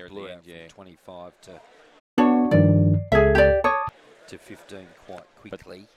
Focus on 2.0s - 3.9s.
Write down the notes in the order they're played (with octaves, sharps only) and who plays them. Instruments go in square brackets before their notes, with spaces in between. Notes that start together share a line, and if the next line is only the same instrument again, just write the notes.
[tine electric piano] B3 [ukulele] D4 F#4 C#5
[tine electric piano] G2 D#3 F3 [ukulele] D5
[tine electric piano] C#2 A4 G#6 [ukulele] G#4 E5
[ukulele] G4 D5
[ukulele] C#5 [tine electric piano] A5 D6 D#6